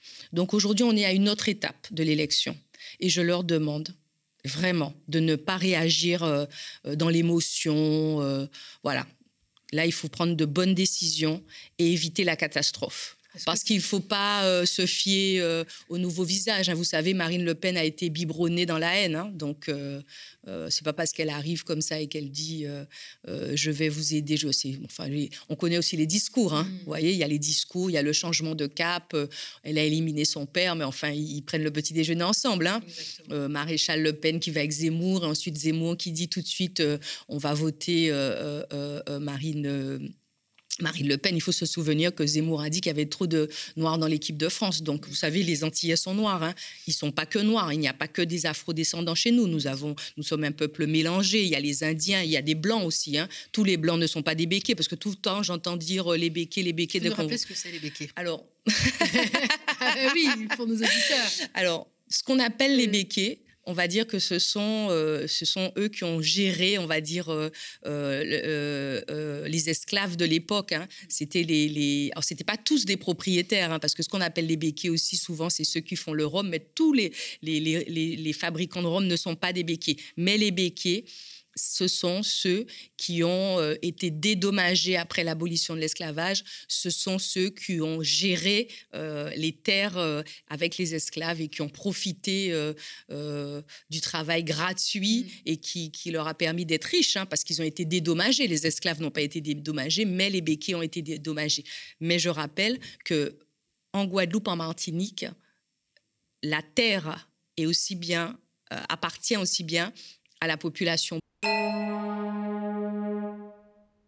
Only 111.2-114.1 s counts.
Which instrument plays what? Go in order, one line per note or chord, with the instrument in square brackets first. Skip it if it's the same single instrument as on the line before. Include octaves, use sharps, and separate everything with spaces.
[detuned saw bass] G#3 [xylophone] E5 A5 D#7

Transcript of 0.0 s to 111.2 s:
Donc aujourd'hui, on est à une autre étape de l'élection. Et je leur demande vraiment de ne pas réagir dans l'émotion. voilà, Là, il faut prendre de bonnes décisions et éviter la catastrophe. Parce qu'il ne faut pas euh, se fier euh, au nouveau visage. Hein. Vous savez, Marine Le Pen a été biberonnée dans la haine. Hein. Donc, euh, euh, c'est pas parce qu'elle arrive comme ça et qu'elle dit je vais vous aider. Je sais. Enfin, on connaît aussi les discours. Hein. Mm. Vous voyez, il y a les discours, il y a le changement de cap. elle a éliminé son père, mais enfin, ils, prennent le petit déjeuner ensemble. Maréchal Le Pen qui va avec Zemmour, et ensuite Zemmour qui dit tout de suite on va voter Marine Marine Le Pen, il faut se souvenir que Zemmour a dit qu'il y avait trop de noirs dans l'équipe de France. Donc, vous savez, les Antillais sont noirs. Hein. Ils sont pas que noirs. Il n'y a pas que des Afro-descendants chez nous. Nous avons, nous sommes un peuple mélangé. Il y a les Indiens, il y a des blancs aussi. Hein. Tous les blancs ne sont pas des béquets, parce que tout le temps, j'entends dire euh, les béquets, les béquets. Vous de rappelez ce que c'est les béquets? Alors, ah, oui, pour nos auditeurs. Alors, ce qu'on appelle les béquets, on va dire que ce sont, euh, ce sont eux qui ont géré, on va dire, euh, euh, les esclaves de l'époque. Hein. C'était les, c'était pas tous des propriétaires, hein, parce que ce qu'on appelle les béquets aussi, souvent, c'est ceux qui font le rhum, mais tous les, les, les, les fabricants de rhum ne sont pas des béquets. Mais les béquets, ce sont ceux qui ont euh, été dédommagés après l'abolition de l'esclavage, ce sont ceux qui ont géré euh, les terres euh, avec les esclaves et qui ont profité du travail gratuit mmh. et qui, leur a permis d'être riches, hein, parce qu'ils ont été dédommagés. Les esclaves n'ont pas été dédommagés, mais les béquets ont été dédommagés. Mais je rappelle que en Guadeloupe, en Martinique, la terre est aussi bien appartient aussi bien à la population